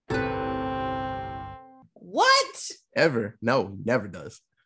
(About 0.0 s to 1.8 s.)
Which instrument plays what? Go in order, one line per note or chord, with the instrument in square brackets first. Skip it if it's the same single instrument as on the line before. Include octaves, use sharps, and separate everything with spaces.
[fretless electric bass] G1 C2 [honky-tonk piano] F#2 A2 C3 [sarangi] C4 [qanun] A4 B4